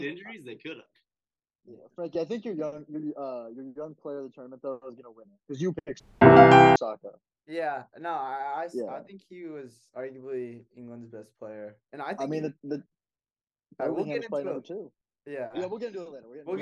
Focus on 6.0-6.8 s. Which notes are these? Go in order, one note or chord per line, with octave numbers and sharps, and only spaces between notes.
C2 C3 E3
F5
G5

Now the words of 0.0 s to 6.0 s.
injuries, they could have. Yeah, Frankie, I think your young, your uh, your young player of the tournament though is going to win it because you picked